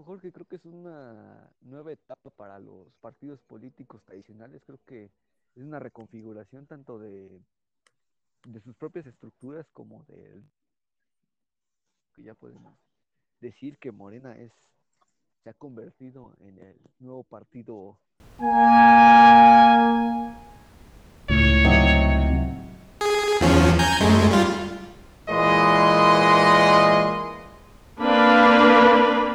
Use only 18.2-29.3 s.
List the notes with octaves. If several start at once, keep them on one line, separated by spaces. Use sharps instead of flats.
A#3 G#5
C#2 A2 C#5
C3 F#3 D#4
G#4
E2 F3 C#4
G#5 A#5 G6
F#2 G#3 A3
G3 F4
A#2 E3 G#3 D#5 C6
A#3 C4 D4 B4 F5 B5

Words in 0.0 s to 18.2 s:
Jorge, creo que es una nueva etapa para los partidos políticos tradicionales. Creo que es una reconfiguración tanto de, de sus propias estructuras como de que ya podemos decir que Morena es se ha convertido en el nuevo partido